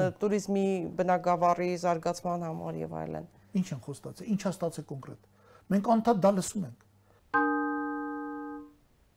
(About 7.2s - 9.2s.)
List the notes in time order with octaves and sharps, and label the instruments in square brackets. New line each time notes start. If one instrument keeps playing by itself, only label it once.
[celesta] D4 A#4 G#5 C6 D#6 G6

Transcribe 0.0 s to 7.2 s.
туриզմի բնակավարի զարգացման համար եւ այլն։ Ինչ են խոստացել, ինչա ստացել կոնկրետ։ Մենք անդադ դա լսում ենք